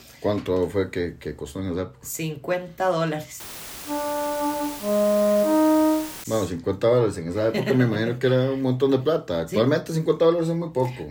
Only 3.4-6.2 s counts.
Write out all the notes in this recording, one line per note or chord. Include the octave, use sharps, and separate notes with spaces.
D4
G#3
D#4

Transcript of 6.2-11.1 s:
Bueno, 50 dólares en esa época me imagino que era un montón de plata. Actualmente 50 dólares es muy poco.